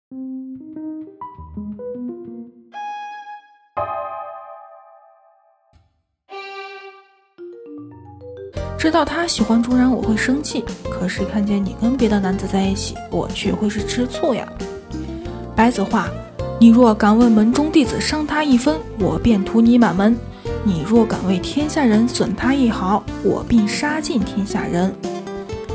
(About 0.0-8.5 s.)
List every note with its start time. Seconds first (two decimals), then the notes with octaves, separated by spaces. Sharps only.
0.12 C4
0.61 D#4
0.76 D#4
1.07 G4
1.21 B5
1.38 D#2
1.57 G#3
1.79 B4
1.95 B3
2.09 F4
2.28 A#3
2.72 G#5
3.77 D5 E5 G5 G#5 C6 D#6
6.31 G4
7.38 F4
7.53 A#4
7.66 D4
7.78 A#2
7.91 F#2
8.05 G#5
8.21 B4
8.37 G4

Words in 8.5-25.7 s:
知道他喜欢朱然我会生气，可是看见你跟别的男子在一起，我却会是吃醋呀。白子画。你若敢问门中弟子伤他一分，我便屠你满门；你若敢为天下人损他一毫，我必杀尽天下人。